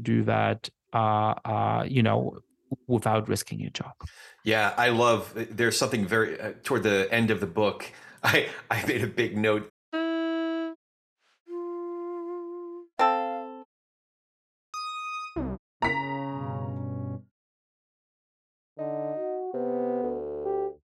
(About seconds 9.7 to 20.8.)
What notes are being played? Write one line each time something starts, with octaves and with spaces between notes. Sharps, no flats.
E4
F4
C4 A4 F5
D#6
C2
C#3 A#5 B6
G2 B2 C#4
D3 D#4
F#4
C3 B3
D2
G4